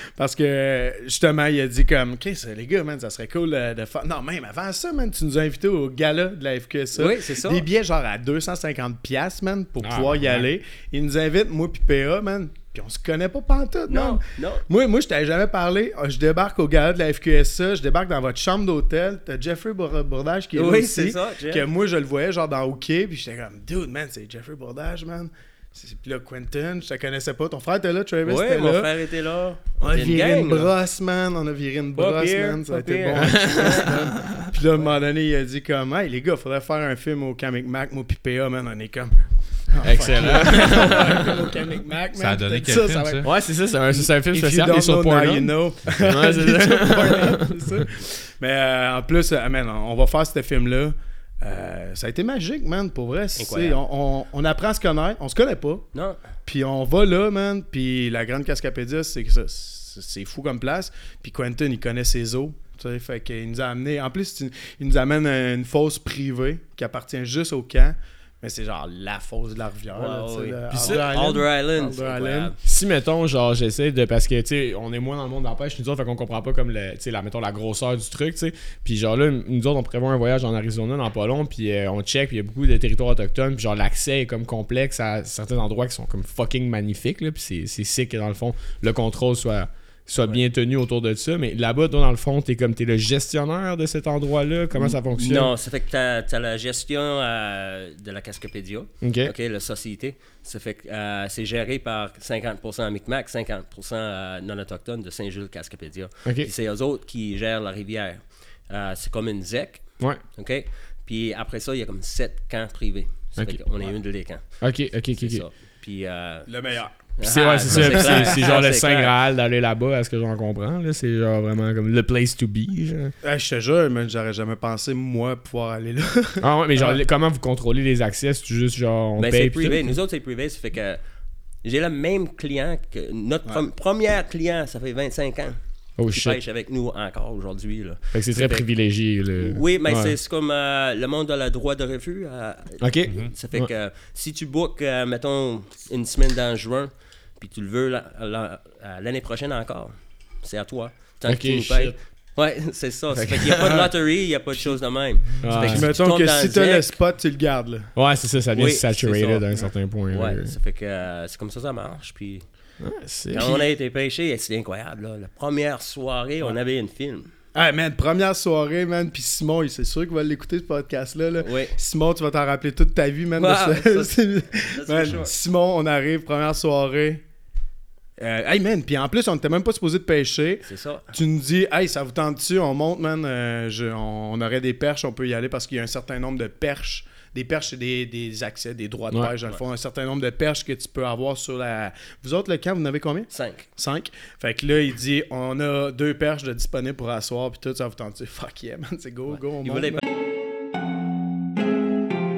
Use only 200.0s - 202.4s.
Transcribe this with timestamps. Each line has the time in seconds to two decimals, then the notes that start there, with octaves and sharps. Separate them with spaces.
200.03 C#4 A4
200.74 F2 F#5
201.57 G#3 C4 G#4 E5
202.10 F3 F4 G4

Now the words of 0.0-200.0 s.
parce que, justement, il a dit comme, OK, les gars, man, ça serait cool euh, de faire. Non, même avant ça, man, tu nous as invités au gala de la FQSA. Oui, c'est ça. Des billets, genre, à 250$, piastres, man, pour Ah, pouvoir y ouais. aller. Il nous invite, moi, puis PA, man. Puis on se connaît pas pantoute, man. Non, non. Moi, moi je t'avais jamais parlé. Ah, Je débarque au gala de la FQSA, je débarque dans votre chambre d'hôtel. T'as Jeffrey Bour- Bourdage qui est là Oui, aussi. c'est ça. Que moi, je le voyais genre dans Hooké, puis j'étais comme, dude, man, c'est Jeffrey Bourdage, man. C'est- Puis là, Quentin, je te connaissais pas. Ton frère était là, Travis Oui, était mon frère était là. On a une viré une gang, là. brosse, man. On a viré une brosse, man. Ça a été bon. Puis là, à un moment donné, il a dit comme, hey, les gars, faudrait faire un film au Comic Mac, moi, PA, man. On est comme. Ah, Excellent. Ça a donné Peut-être quel ça, film, ça Ouais, c'est ça, c'est un, c'est un film est don't sur know, now Pornhub. you know. Ouais, c'est ça. C'est ça. Mais euh, en plus, euh, man, on va faire ce film-là. Euh, ça a été magique, man, pour vrai. On, on- on apprend à se connaître. On se connaît pas. Non. Puis on va là, man. Puis la grande Cascapédia, c'est que ça, c'est fou comme place. Puis Quentin, il connaît ses eaux. Tu sais, fait qu'il nous a amené. En plus, il il nous amène à une fosse privée qui appartient juste au camp. Mais c'est genre la fosse de la rivière. là, Puis Alder ça, Island. Alder Island. Alder. Si, mettons, genre, j'essaie de. Parce que, tu sais, on est moins dans le monde de la pêche, nous autres, fait qu'on comprend pas comme, le, tu sais, la, mettons, la grosseur du truc, tu sais. Puis, genre, là, nous autres, on prévoit un voyage en Arizona dans pas long, puis euh, on check, puis il y a beaucoup de territoires autochtones, puis, genre, l'accès est comme complexe à certains endroits qui sont comme fucking magnifiques, là. Puis, c'est- c'est sick que, dans le fond, le contrôle soit soit bien tenu autour de ça mais là-bas toi dans le fond t'es comme t'es le gestionnaire de cet endroit-là? Comment ça fonctionne? Non, ça fait que tu as, la gestion euh, de la OK, la société. Ça fait que euh, c'est géré par 50% Micmac, 50% euh, non-autochtones de Puis c'est eux autres qui gèrent la rivière. Euh, c'est comme une ZEC, ouais OK? Puis après ça, il y a comme sept camps privés. Ça Ok. fait qu'on est une des camps. ok ok ok. Puis... euh, Le meilleur. Puis c'est ah, ouais, c'est ça, c'est c'est genre le Saint. Graal d'aller là-bas, à ce que j'en comprends. Là. C'est genre vraiment comme le place to be. genre. Hey, je te jure, man, j'aurais jamais pensé, moi, pouvoir aller là. Ah ouais, mais genre, Ouais. comment vous contrôlez les accès? C'est juste genre on Ben, paye c'est privé. Nous autres, c'est privé. Ça fait que j'ai le même client que notre prom- premier client, ça fait 25 ans. Oh qui shit. pêche avec nous encore aujourd'hui. là. Fait que c'est très fait- privilégié. le- Oui, mais Ouais. c'est- c'est comme euh, le monde a le droit de refus. euh, Ok. Ça fait Ouais. que si tu bookes, euh, mettons, une semaine dans juin, puis tu le veux la- la- euh, l'année prochaine encore, c'est à toi. Tant Ok, que tu nous. Ouais, c'est ça. Ça fait qu'il n'y a pas de loterie, il n'y a pas de choses de même. Ouais. Ça fait que tu mettons que si le t'as le spot, tu le gardes, là. Ouais, c'est ça, ça vient Oui, se saturated c'est ça. à un certain point. Ouais, là. ça fait que euh, c'est comme ça ça marche. Puis Ouais, quand on a été pêché, c'est incroyable. Là. La première soirée, on avait une film. Ah, man, première soirée, man. Puis Simon, il- c'est sûr qu'il va l'écouter, ce podcast-là. Là. Oui. Simon, tu vas t'en rappeler toute ta vie, man. de Ah, ça. ça, Man. Simon, on arrive, première soirée. Euh, hey, man, puis en plus, on n'était même pas supposé de pêcher. C'est ça. Tu nous dis, hey, ça vous tente dessus, on monte, man. euh, je- on, on aurait des perches, on peut y aller parce qu'il y a un certain nombre de perches. Des perches, c'est des, des accès, des droits de Ouais, pêche, dans le fond. Un certain nombre de perches que tu peux avoir sur la. Vous autres, le camp, vous en avez combien? 5. 5. Fait que là, il dit, on a deux perches de disponibles pour asseoir, puis tout, ça vous tente dessus. Fuck yeah, man, c'est go, go, on Il monte, voulait man.